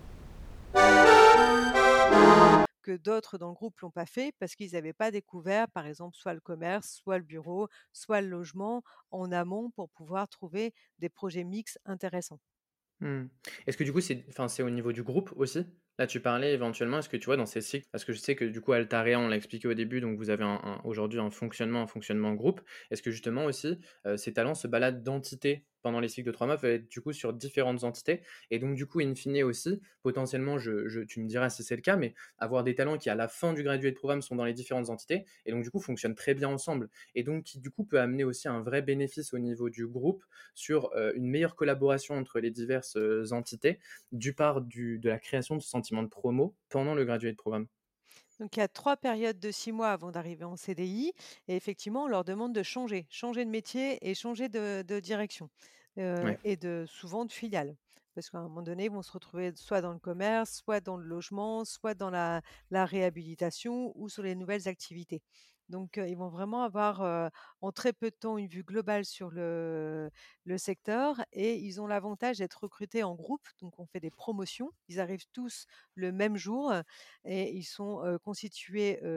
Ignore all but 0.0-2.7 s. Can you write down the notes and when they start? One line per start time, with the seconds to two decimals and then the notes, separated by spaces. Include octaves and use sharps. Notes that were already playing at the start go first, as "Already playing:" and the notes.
0.75 G#2 G4 B4 D5 F#5
1.04 A4 A#4 G5 A5 A#5
1.36 B3 G6
1.74 G4 C5 E5 G5
2.10 E3 G#3 A3 D#4 F4 G#4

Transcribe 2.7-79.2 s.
que d'autres dans le groupe l'ont pas fait parce qu'ils n'avaient pas découvert, par exemple, soit le commerce, soit le bureau, soit le logement en amont pour pouvoir trouver des projets mixtes intéressants. Mmh. Est-ce que du coup, c'est au niveau du groupe aussi? Là, tu parlais éventuellement, est-ce que tu vois dans ces cycles, parce que je sais que du coup, Altarea, on l'a expliqué au début, donc vous avez aujourd'hui un fonctionnement, un fonctionnement groupe. Est-ce que justement aussi, euh, ces talents se baladent d'entité pendant les cycles de trois mois peuvent être du coup sur différentes entités. Et donc, du coup, in fine aussi, potentiellement, je, tu me diras si c'est le cas, mais avoir des talents qui, à la fin du gradué de programme, sont dans les différentes entités et donc, du coup, fonctionnent très bien ensemble. Et donc, qui, du coup, peut amener aussi un vrai bénéfice au niveau du groupe sur euh, une meilleure collaboration entre les diverses euh, entités, du part du, de la création de ce sentiment de promo pendant le gradué de programme. Donc, il y a trois périodes de six mois avant d'arriver en CDI et effectivement, on leur demande de changer, changer de métier et changer de direction, et de souvent de filiale. Parce qu'à un moment donné, ils vont se retrouver soit dans le commerce, soit dans le logement, soit dans la réhabilitation ou sur les nouvelles activités. Donc, ils vont vraiment avoir, en très peu de temps une vue globale sur le secteur et ils ont l'avantage d'être recrutés en groupe. Donc on fait des promotions. Ils arrivent tous le même jour et ils sont, constitués,